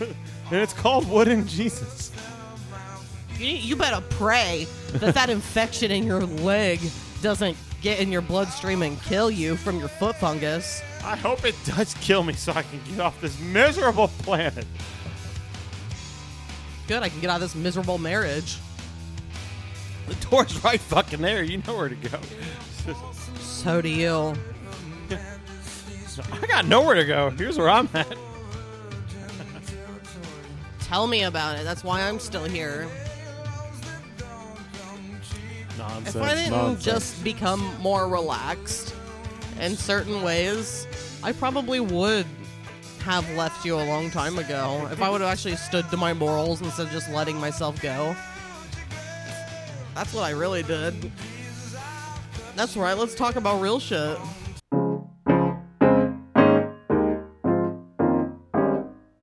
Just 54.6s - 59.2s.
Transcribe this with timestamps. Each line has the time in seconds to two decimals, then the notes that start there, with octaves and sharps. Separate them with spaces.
54.72 C#3 F3 G#3
55.26 C#2 C#3 F3
55.81 F2 C#3 G#3 C4
56.36 G#2 D#3 A#3 C#4 G#4
56.90 D#2 D#3 G#3
57.44 G#2 F3 C4 F4
57.99 F2 D#3 A#3 C#4 F4
58.54 G#1 G#2 G3 C#4